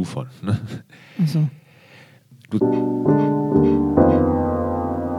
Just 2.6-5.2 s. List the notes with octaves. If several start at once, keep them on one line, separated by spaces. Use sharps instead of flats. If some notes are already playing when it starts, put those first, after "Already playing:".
B2 G3 D4 G4
D3 G#3 D4
D#2 D3 G3 D4
F2 D#3 B3 F4 C5